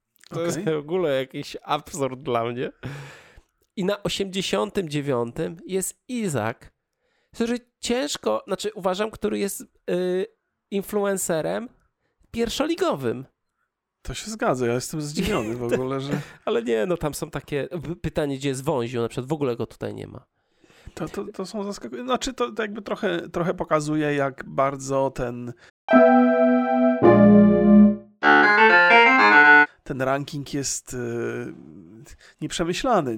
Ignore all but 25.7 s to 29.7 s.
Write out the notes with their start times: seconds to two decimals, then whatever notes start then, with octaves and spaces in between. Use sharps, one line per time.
25.88 B3 E5 G5
27.02 A#1 G#3 F4 D5
28.23 D2
28.43 G#3
28.57 A3
28.69 F3
28.90 A#3
29.06 C4
29.18 G#2
29.31 D3
29.43 D3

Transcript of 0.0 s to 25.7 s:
To okay. jest w ogóle jakiś absurd dla mnie. I na 89 jest Izak, który ciężko, znaczy uważam, który jest yy, influencerem pierwszoligowym. To się zgadza, ja jestem zdziwiony w ogóle, że... Ale nie, no tam są takie... Pytanie, gdzie jest Wąziu, na przykład w ogóle go tutaj nie ma. To, to, to są zaskakujące. Znaczy, to, to jakby trochę, trochę pokazuje, jak bardzo ten,